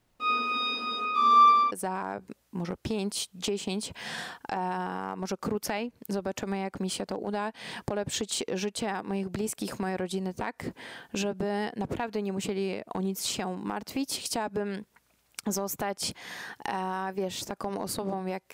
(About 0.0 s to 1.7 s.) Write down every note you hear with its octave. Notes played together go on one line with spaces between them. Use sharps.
D#6
D6